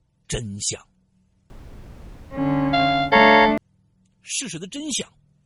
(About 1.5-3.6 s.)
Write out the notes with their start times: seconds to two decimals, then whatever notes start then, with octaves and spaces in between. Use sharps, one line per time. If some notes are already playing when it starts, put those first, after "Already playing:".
2.33 D3 C#4
2.73 F5
3.12 A3 D4 A4 C#5 F5 A#5